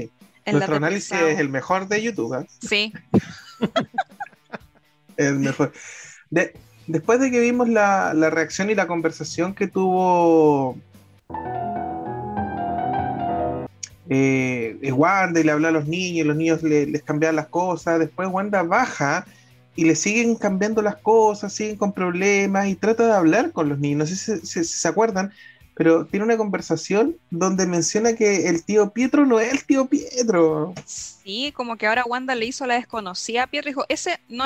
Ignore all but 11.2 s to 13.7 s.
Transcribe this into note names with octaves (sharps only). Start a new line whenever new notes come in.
E2 A5
B2 F#5
F5
G#3
E2 F#5
E2
B2 G#5
G#3
E1 G5
E3
F5
E2
C3 F#5
G5
E1 F#5
E3
F5
E2
D#5
C3